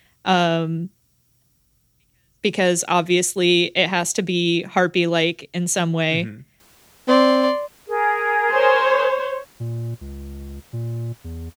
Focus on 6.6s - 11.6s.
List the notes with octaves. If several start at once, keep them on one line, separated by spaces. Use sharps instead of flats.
C4 D5 C6
G#4 A#4
C5 C#5
A#2
C#2
A#2
E2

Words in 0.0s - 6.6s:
um, because obviously it has to be harpy like in some way.